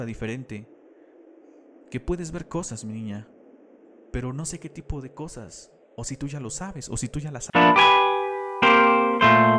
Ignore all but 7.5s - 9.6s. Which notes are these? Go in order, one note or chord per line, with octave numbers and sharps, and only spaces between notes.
F3 A#3 B3 D4 E4
G4 B4 G#5
A#3 C4 G4 A#4 C5
A#2 A3 C5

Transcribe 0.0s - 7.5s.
diferente, que puedes ver cosas, mi niña, pero no sé qué tipo de cosas, o si tú ya lo sabes, o si tú ya las